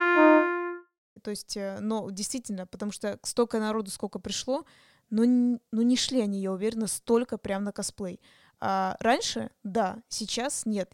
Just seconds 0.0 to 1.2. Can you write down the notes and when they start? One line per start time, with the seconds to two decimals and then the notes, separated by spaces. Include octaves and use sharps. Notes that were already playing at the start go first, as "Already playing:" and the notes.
Already playing: F4
0.16 D#4